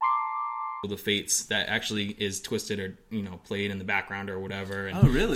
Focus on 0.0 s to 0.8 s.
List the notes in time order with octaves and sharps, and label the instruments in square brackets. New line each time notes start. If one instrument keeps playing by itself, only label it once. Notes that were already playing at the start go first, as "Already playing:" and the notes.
[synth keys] A5 A#5 C6 D6 C7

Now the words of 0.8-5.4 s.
of the Fates that actually is twisted or you know played in the background or whatever. And Oh, really?